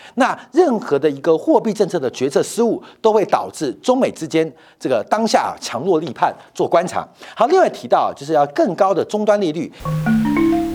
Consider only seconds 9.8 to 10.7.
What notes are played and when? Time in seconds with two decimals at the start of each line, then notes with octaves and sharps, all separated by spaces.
9.85 D#3
10.06 A3
10.25 D4
10.37 E4
10.52 F5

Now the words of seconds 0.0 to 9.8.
那任何的一个货币政策的决策失误，都会导致中美之间这个当下强弱立判做观察。好，另外提到就是要更高的终端利率。